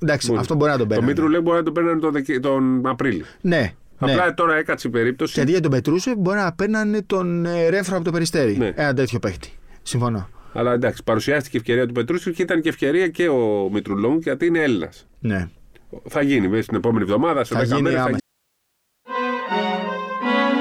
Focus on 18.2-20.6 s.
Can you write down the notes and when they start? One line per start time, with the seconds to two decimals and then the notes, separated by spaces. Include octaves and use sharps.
19.08 B3 B4 C5
19.47 F#3 G#3 F#5 A#5
19.84 C5
20.22 A3 B3 C#4 B4 B5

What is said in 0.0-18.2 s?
Εντάξει, Μπορεί. αυτό μπορεί να τον Το παίρνει. Μήτρου λέει μπορεί να τον παίρνανε τον, Δεκε- τον Απρίλιο. Ναι, ναι. Απλά τώρα έκατσε η περίπτωση. Και αντί για τον Πετρούσεφ μπορεί να παίρνανε τον ε, Ρέφρο από το περιστέρι. Ναι. Ένα τέτοιο παίχτη. Συμφωνώ. Αλλά εντάξει, παρουσιάστηκε η ευκαιρία του Πετρούσου και ήταν και ευκαιρία και ο Μητρουλόγκ γιατί είναι Έλληνας. Ναι. Θα γίνει μέσα στην επόμενη εβδομάδα, σε Θα 10 γίνει μέρες θα άμεσα.